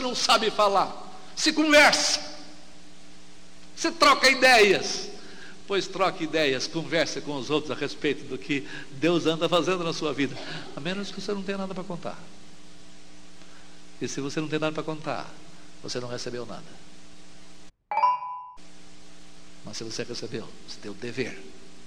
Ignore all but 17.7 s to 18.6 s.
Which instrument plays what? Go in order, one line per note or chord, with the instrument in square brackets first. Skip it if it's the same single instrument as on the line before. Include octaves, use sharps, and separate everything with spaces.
[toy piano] G#5
A5
B5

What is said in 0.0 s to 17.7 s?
não sabe falar se conversa, se troca ideias. Pois troque ideias, converse com os outros a respeito do que Deus anda fazendo na sua vida, a menos que você não tenha nada para contar. E se você não tem nada para contar, você não recebeu nada.